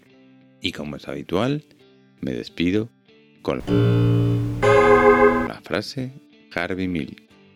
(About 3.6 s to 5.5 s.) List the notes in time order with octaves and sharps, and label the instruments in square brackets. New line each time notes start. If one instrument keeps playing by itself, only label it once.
[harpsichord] A#1
[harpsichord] A2 B3 [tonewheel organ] G#4 C5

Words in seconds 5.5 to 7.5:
la frase Harvey Milk.